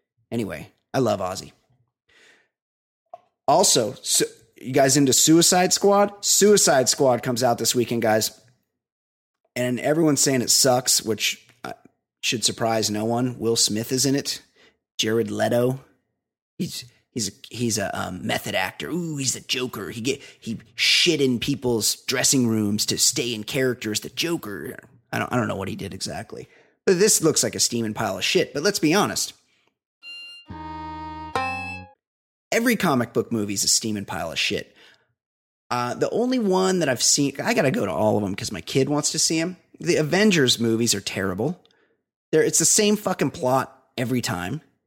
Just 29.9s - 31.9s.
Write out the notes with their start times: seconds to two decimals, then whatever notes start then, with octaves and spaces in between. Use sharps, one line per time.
30.03 F6
30.50 E2 D#4
31.35 F#2 C4 G#5 E7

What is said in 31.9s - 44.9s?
Every comic book movie is a steaming pile of shit. Uh, the only one that I've seen, I got to go to all of them because my kid wants to see them. The Avengers movies are terrible. They're, it's the same fucking plot every time.